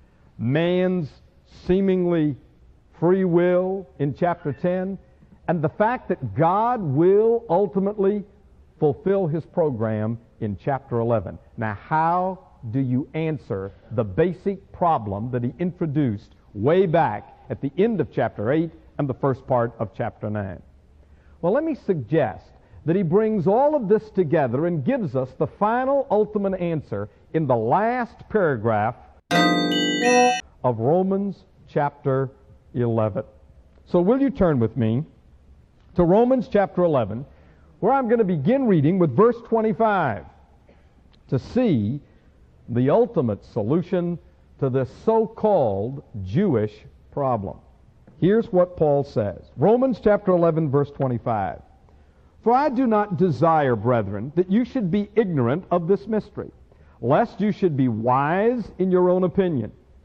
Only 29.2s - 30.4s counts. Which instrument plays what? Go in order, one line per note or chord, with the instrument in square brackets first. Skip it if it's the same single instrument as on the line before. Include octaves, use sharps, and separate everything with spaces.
[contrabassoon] G1 [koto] F3 D#4 [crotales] G6 B6
[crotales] F#7
[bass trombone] B3 [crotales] A#6 D#7 E7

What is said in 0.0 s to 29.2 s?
man's seemingly free will in chapter 10, and the fact that God will ultimately fulfill his program in chapter 11. Now, how do you answer the basic problem that he introduced way back at the end of chapter 8 and the first part of chapter 9? Well, let me suggest that he brings all of this together and gives us the final ultimate answer in the last paragraph